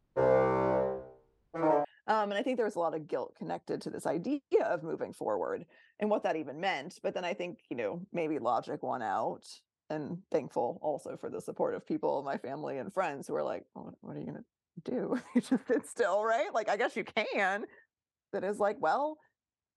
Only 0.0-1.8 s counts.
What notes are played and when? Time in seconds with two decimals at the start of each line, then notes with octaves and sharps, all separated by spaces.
0.17 C2 C3
1.54 E3
1.62 D#3
1.68 D3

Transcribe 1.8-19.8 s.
Um, and I think there was a lot of guilt connected to this idea of moving forward and what that even meant. But then I think, you know, maybe logic won out and thankful also for the support of people, my family and friends who are like, well, what are you going to do? you just sit still, right? Like, I guess you can. That is like, well,